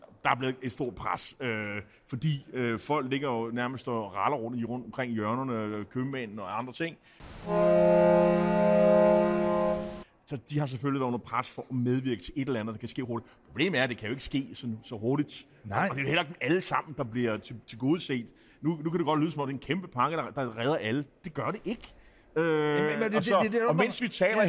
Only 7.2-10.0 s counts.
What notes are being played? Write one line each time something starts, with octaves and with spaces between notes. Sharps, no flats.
F3 G#3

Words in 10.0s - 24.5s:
Så de har selvfølgelig været under pres for at medvirke til et eller andet, der kan ske hurtigt. Problemet er, at det kan jo ikke ske så, så hurtigt. Nej. Og det er jo heller ikke alle sammen, der bliver til, til gode set. Nu, nu kan det godt lyde som om, det er en kæmpe pakke, der, der redder alle. Det gør det ikke. Øh, men det- og, så, det- det- det er jo og mens vi taler Ja.